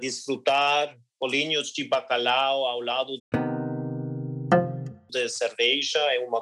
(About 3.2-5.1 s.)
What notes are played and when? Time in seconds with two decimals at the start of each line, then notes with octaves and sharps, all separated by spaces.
3.34 C3 D#3 B3
4.52 F3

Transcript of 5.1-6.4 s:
de cerveja, é uma